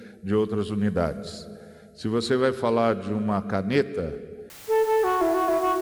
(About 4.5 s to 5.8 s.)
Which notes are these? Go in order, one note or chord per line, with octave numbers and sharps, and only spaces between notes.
A4
A4
F#4
E4
F#4
E4
F#4